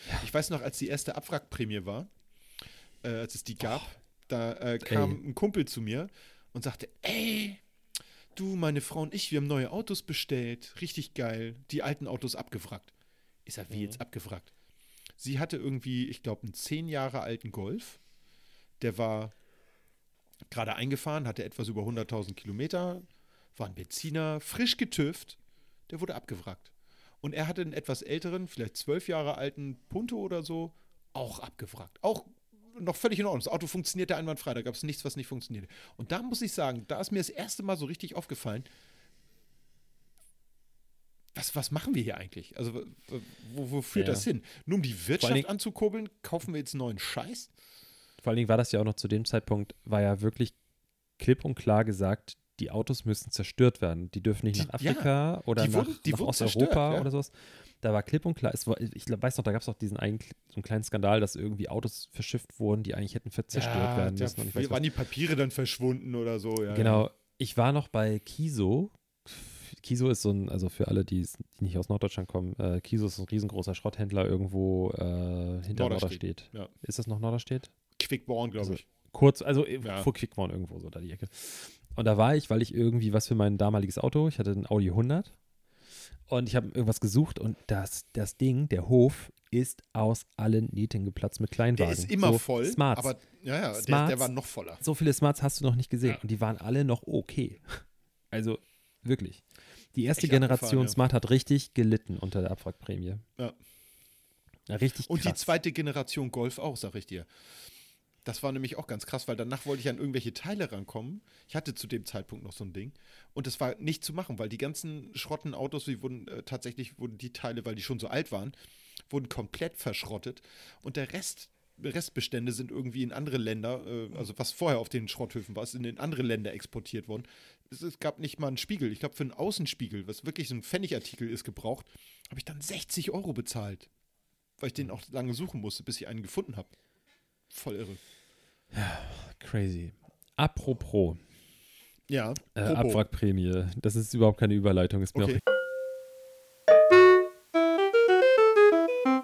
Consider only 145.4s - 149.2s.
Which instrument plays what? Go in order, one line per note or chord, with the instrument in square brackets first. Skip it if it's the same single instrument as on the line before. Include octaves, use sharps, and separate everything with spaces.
[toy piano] C5
A4 D#5
[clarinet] F#4
[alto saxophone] E4
G4
A#4
F#4
C5
A4
G#4
E4
B4
C4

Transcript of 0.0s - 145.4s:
Ich weiß noch, als die erste Abwrackprämie war, äh, als es die gab, da äh, kam ey. ein Kumpel zu mir und sagte, ey, du, meine Frau und ich, wir haben neue Autos bestellt, richtig geil, die alten Autos abgewrackt. Ist er wie Mhm. jetzt abgewrackt? Sie hatte irgendwie, ich glaube, einen zehn Jahre alten Golf. Der war gerade eingefahren, hatte etwas über 100.000 Kilometer, war ein Benziner, frisch getüft. Der wurde abgewrackt. Und er hatte einen etwas älteren, vielleicht zwölf Jahre alten Punto oder so, auch abgefragt. Auch noch völlig in Ordnung. Das Auto funktionierte einwandfrei, da gab es nichts, was nicht funktionierte. Und da muss ich sagen, da ist mir das erste Mal so richtig aufgefallen, was, was machen wir hier eigentlich? Also, wo, wo führt Ja. das hin? Nur um die Wirtschaft Dingen- anzukurbeln, kaufen wir jetzt neuen Scheiß? Vor allen Dingen war das ja auch noch zu dem Zeitpunkt, war ja wirklich klipp und klar gesagt, die Autos müssen zerstört werden. Die dürfen nicht Die- nach Afrika oder die nach, wurden- nach Osteuropa zerstört, ja. oder sowas. Da war klipp und klar, war, ich weiß noch, da gab es auch diesen einen, so einen kleinen Skandal, dass irgendwie Autos verschifft wurden, die eigentlich hätten zerstört werden da müssen. Und ich weiß, was. waren die Papiere dann verschwunden oder so. Ja, Genau, ich war noch bei Kiso. Kiso ist so ein, also für alle, die, die nicht aus Norddeutschland kommen, äh, Kiso ist ein riesengroßer Schrotthändler irgendwo äh, hinter Norderstedt. Norderstedt. Ja. Ist das noch Norderstedt? Quickborn, glaube Also, ich. Kurz, also äh, Ja. vor Quickborn irgendwo so da die Ecke. Und da war ich, weil ich irgendwie was für mein damaliges Auto, ich hatte ein Audi 100 und ich habe irgendwas gesucht und das, das Ding, der Hof, ist aus allen Nähten geplatzt mit Kleinwagen. Der ist immer so voll, Smarts. aber ja, ja, der, Smarts. der war noch voller. so viele Smarts hast du noch nicht gesehen Ja. und die waren alle noch okay. Also wirklich. Die erste Echt Generation ja. Smart hat richtig gelitten unter der Abwrackprämie. Ja. Ja, richtig Und die krass. zweite Generation Golf auch, sag ich dir. Das war nämlich auch ganz krass, weil danach wollte ich an irgendwelche Teile rankommen. Ich hatte zu dem Zeitpunkt noch so ein Ding. Und das war nicht zu machen, weil die ganzen schrotten Autos, die wurden äh, tatsächlich, wurden die Teile, weil die schon so alt waren, wurden komplett verschrottet. Und der Rest, Restbestände sind irgendwie in andere Länder, äh, also was vorher auf den Schrotthöfen war, ist in andere Länder exportiert worden. Es, es gab nicht mal einen Spiegel. Ich glaube, für einen Außenspiegel, was wirklich so ein Pfennigartikel ist, gebraucht, habe ich dann 60 Euro bezahlt. Weil ich den auch lange suchen musste, bis ich einen gefunden habe. Voll irre. Crazy. Apropos Ja, äh. Abwrackprämie. Das ist überhaupt keine Überleitung, ist mir Okay.